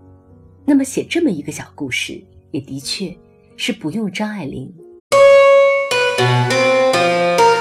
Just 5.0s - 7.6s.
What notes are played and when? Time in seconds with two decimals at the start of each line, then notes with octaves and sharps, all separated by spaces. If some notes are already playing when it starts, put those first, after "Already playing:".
5.12 C#5
5.91 B4
6.18 B2
6.50 C4
6.93 F3
7.38 A#4